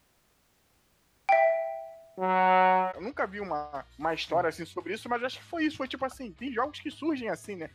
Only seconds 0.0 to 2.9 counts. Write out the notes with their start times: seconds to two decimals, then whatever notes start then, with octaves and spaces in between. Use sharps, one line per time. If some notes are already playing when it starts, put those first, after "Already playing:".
1.29 E5 G5
2.18 F#3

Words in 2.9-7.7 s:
Eu nunca vi uma, uma história assim sobre isso, mas eu acho que foi isso. Foi tipo assim, tem jogos que surgem assim, né?